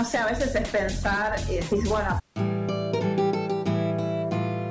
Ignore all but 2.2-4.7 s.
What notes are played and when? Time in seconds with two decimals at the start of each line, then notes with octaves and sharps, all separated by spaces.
2.36 A2 E3 G3
2.69 D5
2.93 A#4
3.01 A2 E3 G3 A4
3.18 G4
3.33 A4
3.49 G4
3.65 A2 E3 G3 E4
3.98 E4
4.31 A2 E3 G3 F4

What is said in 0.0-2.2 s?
sé, a veces es pensar y decís, bueno,